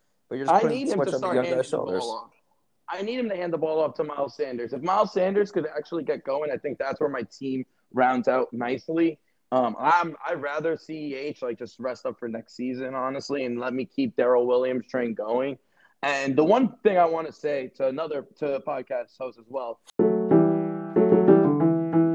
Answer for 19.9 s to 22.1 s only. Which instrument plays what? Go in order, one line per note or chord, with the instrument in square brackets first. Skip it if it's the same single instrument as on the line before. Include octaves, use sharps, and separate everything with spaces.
[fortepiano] F#3 A3
E3 G3
F#3 A3
F#3 A3
E3 G3
D3
E3
E3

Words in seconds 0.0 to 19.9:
but you're just I putting too much to on the start young handing guy's the ball shoulders. off. I need him to hand the ball off to Miles Sanders. If Miles Sanders could actually get going, I think that's where my team rounds out nicely. Um, I'm I'd rather see H like just rest up for next season, honestly, and let me keep Darrel Williams train going. And the one thing I want to say to another to podcast host as well,